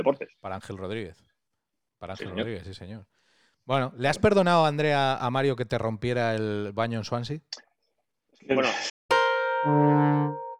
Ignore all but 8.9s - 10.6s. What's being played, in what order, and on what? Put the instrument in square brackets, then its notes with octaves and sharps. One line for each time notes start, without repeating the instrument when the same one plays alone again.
[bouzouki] A#4 C5
[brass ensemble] D3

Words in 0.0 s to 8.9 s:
deportes. Para Ángel Rodríguez. Para Ángel Rodríguez, sí, señor. Bueno, ¿le has perdonado, Andrea, a Mario que te rompiera el baño en Swansea? Bueno,